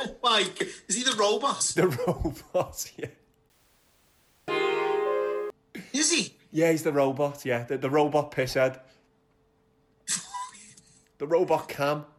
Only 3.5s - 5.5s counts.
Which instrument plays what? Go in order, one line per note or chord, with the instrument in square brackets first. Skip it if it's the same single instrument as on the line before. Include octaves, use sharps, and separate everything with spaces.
[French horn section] D#3 G4 [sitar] G#3 F4
[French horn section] C5 D5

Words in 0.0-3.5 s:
oh my God. Is he the robot? The robot, yeah.